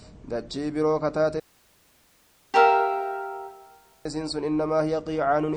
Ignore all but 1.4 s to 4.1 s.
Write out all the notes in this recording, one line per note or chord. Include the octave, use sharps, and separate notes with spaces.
G4 A#4 E5 F5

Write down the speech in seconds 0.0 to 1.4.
dachii biroo kataate